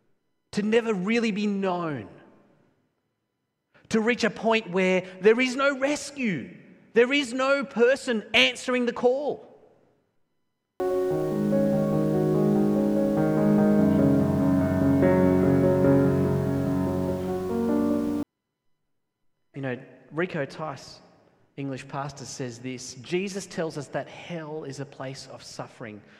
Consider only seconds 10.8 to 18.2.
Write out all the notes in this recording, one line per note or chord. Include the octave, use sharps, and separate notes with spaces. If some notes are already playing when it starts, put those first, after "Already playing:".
Already playing: C#4 F#4
C#4
D#3
G#3
C#4
D#3
D#3
F#4
G#3
D#3
C#4
C#4
D#3
G#3
D#3
F#2
C#3
F#2
F#2
F#2
C#3
F#3
F#2
C#3
F#3
C#3
F#2
C#3
F#2
F#2
F#3
F#3
F#4
A#3
D4
D4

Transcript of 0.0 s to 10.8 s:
to never really be known, to reach a point where there is no rescue, there is no person answering the call.